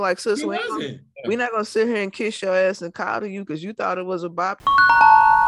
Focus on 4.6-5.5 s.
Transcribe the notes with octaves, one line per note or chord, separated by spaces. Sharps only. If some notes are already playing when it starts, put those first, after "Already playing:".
C#6
F#6
A#5
A5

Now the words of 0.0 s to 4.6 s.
Like sis, we ain't gonna- wasn't. we not gonna sit here and kiss your ass and coddle you because you thought it was a bop.